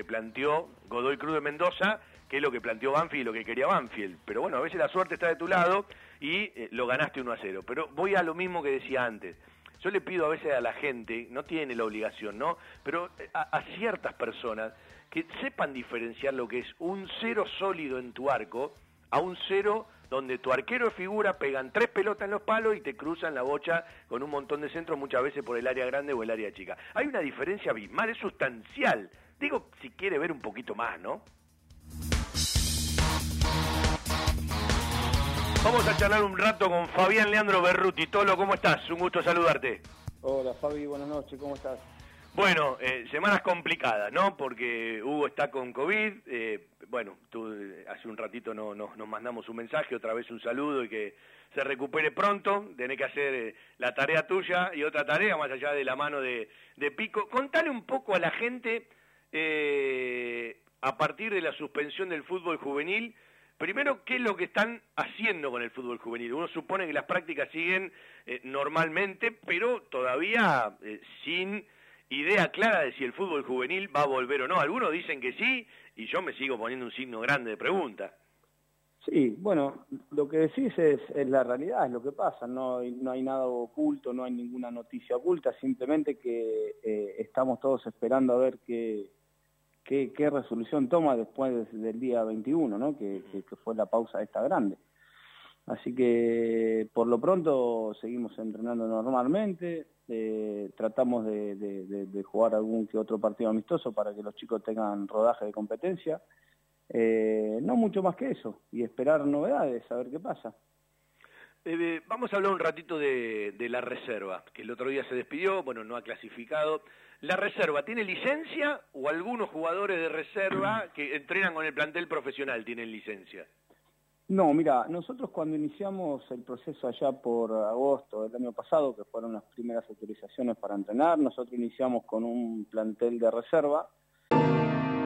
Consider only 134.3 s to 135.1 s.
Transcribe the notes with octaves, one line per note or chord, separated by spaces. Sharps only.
C3 D#3 A#3 A5